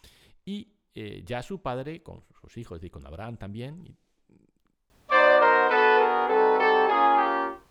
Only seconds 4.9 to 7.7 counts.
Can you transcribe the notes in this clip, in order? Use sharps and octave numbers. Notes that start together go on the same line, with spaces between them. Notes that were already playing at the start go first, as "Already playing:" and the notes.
B3 D#4 F#4 C5 D5
A#4 C5
B3 D4 F#4 A4 B4
G#4 A#4
G3 C4 D#4 F#4 A4 B4
G4 A4
A#3 C#4 F4 G#4
G4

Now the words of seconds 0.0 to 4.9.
Y eh, ya su padre, con sus hijos, es decir, con Abraham también,